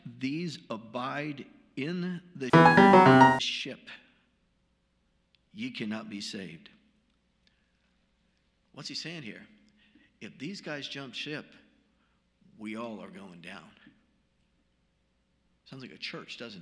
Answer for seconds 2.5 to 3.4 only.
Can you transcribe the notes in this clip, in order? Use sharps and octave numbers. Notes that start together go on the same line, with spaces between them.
E3
G#5
G3
F#3
C3
A#5